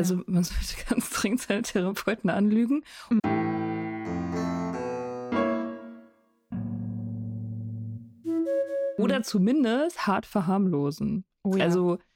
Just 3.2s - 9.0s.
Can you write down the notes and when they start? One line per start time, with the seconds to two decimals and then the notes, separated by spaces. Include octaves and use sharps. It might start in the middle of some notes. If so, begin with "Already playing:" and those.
3.24 A1 A2 G4
4.05 F2
4.32 F2 A3
4.73 B2
5.32 A#3 E4 C#5
6.52 A2 F#3 A#3
8.25 E4
8.46 C#5
8.67 C#5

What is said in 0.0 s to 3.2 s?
Also man sollte ganz dringend seine Therapeuten anlügen mhm.